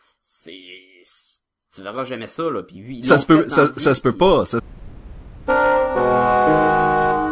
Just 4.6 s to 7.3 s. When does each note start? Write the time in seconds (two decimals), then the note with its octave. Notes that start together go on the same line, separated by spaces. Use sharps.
5.48 C4 D4 A#4
5.95 B2 G#3 F#4
6.47 D#3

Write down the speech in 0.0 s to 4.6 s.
C'est tu verras jamais ça là puis lui, Ça se peut, ça, se peut pas, ça